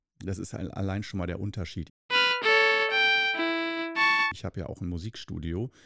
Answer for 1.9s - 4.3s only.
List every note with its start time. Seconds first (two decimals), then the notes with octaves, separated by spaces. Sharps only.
2.11 B4 F6
2.43 A4 C#5
2.91 G5
3.36 E4
3.97 A5 C#6